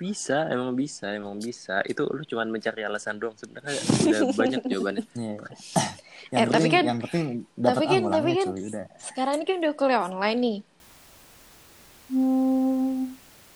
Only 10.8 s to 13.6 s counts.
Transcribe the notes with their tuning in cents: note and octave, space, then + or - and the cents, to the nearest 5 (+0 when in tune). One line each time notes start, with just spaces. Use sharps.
C4 +0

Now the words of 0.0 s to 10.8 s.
Bisa, emang bisa, emang bisa. Itu lu cuman mencari alasan doang. Sebenarnya udah banyak jawabannya. Iya. Eh, yang tapi penting, kan- yang penting dapat tapi kan- tapi kan- cuy udah. Sekarang ini kan udah kuliah online nih.